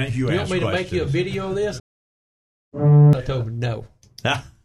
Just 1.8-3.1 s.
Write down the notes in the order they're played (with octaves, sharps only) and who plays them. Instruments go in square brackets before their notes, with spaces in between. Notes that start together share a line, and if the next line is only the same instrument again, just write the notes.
[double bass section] D3